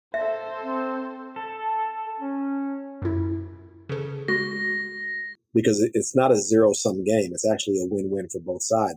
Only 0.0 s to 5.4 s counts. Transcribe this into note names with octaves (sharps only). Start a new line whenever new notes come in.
A4 C5 E5
C4
A4
C#4
F#2 E4
C#3 A4
G#3 F#4 A#6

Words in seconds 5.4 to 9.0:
Because it's not a zero sum game. It's actually a win win for both sides.